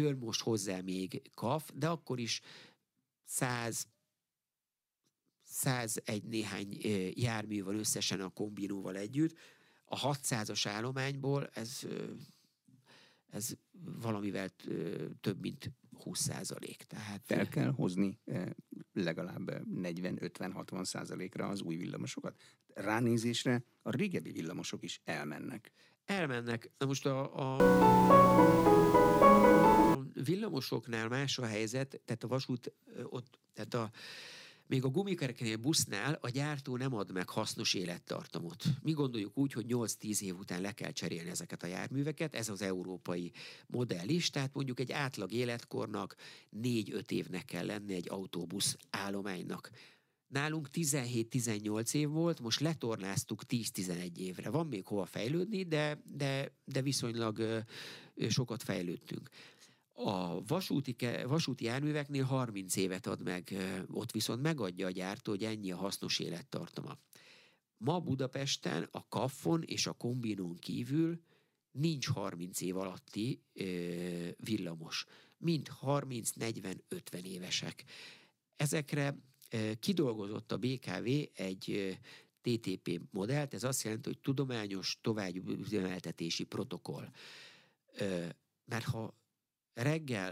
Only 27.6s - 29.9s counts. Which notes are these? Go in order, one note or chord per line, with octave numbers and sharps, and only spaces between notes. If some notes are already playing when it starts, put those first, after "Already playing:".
Already playing: B2 F#3 C#4 B4 B5
B2 A4 A5
B2 C#5 C#6
E3 B4 B5
E3 G#4 G#5
D4 B4 B5
G#3 C#5 C#6
B4 B5
E3
A4 A5
E3